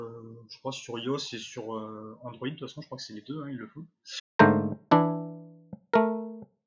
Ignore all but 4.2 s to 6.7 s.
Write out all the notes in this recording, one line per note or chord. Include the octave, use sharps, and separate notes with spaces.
G#2 D3 A3 A#3 C5 A#5
E3 D4 E4
A3 A#4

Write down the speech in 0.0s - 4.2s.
je crois sur iOS et sur Android. De toute façon, je crois que c'est les deux, hein, ils le font.